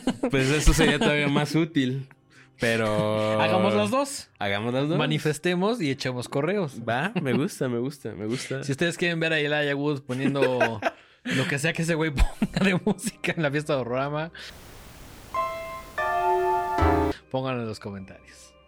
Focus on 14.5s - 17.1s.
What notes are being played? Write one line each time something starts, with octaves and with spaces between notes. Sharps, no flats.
E5 C6
F#4 D#5 F5 A5 D6 A6
E2 C#3 D#4 E4 G4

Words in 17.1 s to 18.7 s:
pónganlo en los comentarios.